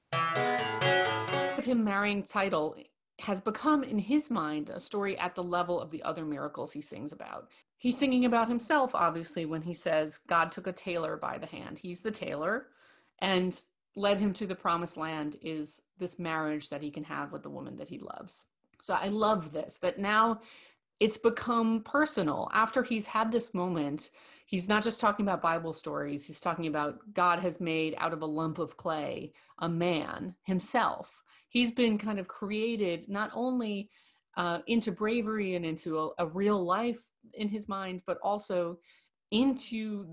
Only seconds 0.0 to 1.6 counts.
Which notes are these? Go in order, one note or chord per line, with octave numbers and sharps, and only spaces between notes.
E3
G#3 B3
A2
F#3 C#4
A2
F#3
C#4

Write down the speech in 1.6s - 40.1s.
of him marrying Tzeitel has become, in his mind, a story at the level of the other miracles he sings about. He's singing about himself, obviously, when he says, God took a tailor by the hand. He's the tailor, and led him to the promised land is this marriage that he can have with the woman that he loves. So I love this, that now it's become personal. After he's had this moment, he's not just talking about Bible stories, he's talking about God has made out of a lump of clay a man himself. He's been kind of created not only uh, into bravery and into a, a real life in his mind, but also into